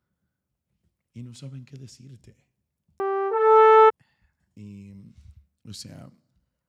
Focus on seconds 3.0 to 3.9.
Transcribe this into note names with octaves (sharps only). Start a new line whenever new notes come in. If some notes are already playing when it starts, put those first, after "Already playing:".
Already playing: G4
A4